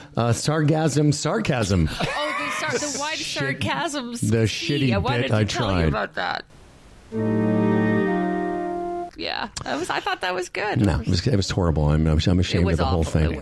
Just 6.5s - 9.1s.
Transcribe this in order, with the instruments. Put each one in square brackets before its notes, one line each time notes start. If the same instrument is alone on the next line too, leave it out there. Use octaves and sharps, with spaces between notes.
[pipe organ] A2 A3 [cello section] F#3 D#4 G4
[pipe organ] F4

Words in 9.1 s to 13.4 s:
Yeah, I was. I thought that was good. No, it was, it was horrible. I'm, I'm ashamed of the whole thing.